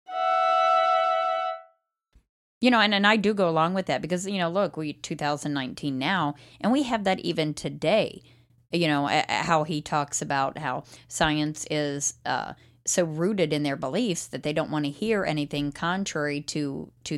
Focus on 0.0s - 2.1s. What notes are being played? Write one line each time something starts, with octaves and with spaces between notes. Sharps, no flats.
E5 F#5